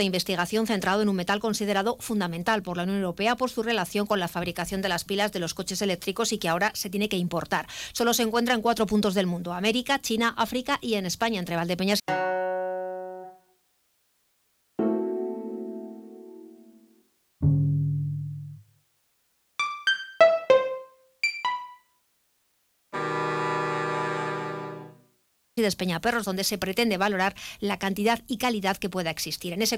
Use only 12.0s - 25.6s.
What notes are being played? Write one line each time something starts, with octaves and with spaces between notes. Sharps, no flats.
F#3
A3 A#3 C4 E4 F#4 A4
G#2 D3 C#4
D6
G6
E5
C5
D7
B5
B2 D#3 G3